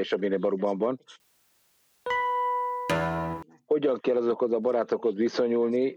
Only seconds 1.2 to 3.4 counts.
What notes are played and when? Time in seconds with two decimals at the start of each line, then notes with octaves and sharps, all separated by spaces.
2.06 B4 B5
2.89 E2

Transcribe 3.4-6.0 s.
Hogyan kell azokhoz a barátokhoz viszonyulni,